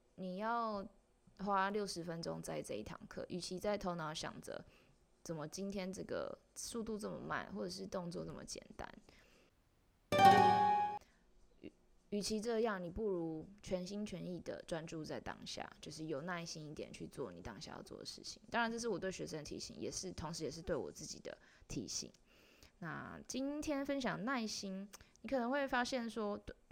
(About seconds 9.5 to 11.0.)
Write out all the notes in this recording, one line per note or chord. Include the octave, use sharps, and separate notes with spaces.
D5
G5
F#4
G#4
G#5